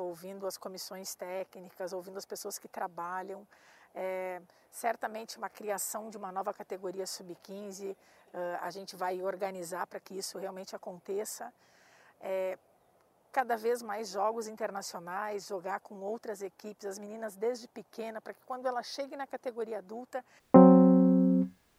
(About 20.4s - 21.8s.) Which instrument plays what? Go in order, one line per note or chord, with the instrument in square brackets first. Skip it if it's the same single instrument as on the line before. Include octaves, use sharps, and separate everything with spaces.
[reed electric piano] F#3 C4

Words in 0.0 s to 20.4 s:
Ouvindo as comissões técnicas, ouvindo as pessoas que trabalham. É, certamente uma criação de uma nova categoria sub-15, uh, a gente vai organizar para que isso realmente aconteça. Cada vez mais jogos internacionais, jogar com outras equipes, as meninas desde pequena, para que quando ela chegue na categoria adulta,